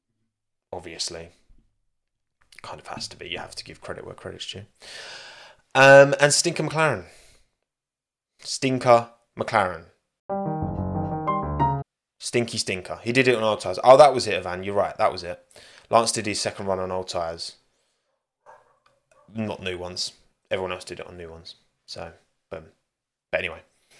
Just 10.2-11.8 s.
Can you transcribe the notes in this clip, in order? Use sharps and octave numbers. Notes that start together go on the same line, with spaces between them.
G3
D#3
F#1
F#1
D#3
D#3
G3 C6
D2
C#3 A#5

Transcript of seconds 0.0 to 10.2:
obviously, kind of has to be. You have to give credit where credit's due. Um, and Stinker McLaren. Stinker McLaren.